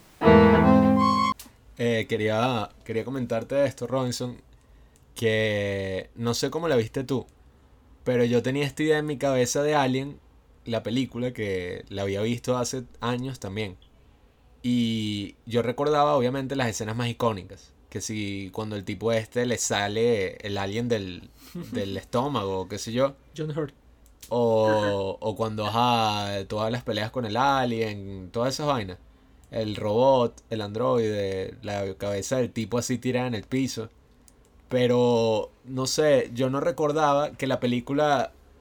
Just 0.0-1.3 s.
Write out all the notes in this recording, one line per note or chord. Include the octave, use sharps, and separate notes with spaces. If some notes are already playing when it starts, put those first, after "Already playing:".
E2 G#2 E3 A3 A#3
G#2 C4
C6 C#6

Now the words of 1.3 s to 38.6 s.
eh, quería, quería comentarte esto, Robinson, que no sé cómo la viste tú, pero yo tenía esta idea en mi cabeza de Alien, la película, que la había visto hace años también. Y yo recordaba obviamente las escenas más icónicas. Que si cuando el tipo este le sale el alien del, del estómago, qué sé yo. John Hurt. O, o cuando ajá, todas las peleas con el alien, todas esas vainas. El robot, el androide, la cabeza del tipo así tirada en el piso. Pero, no sé, yo no recordaba que la película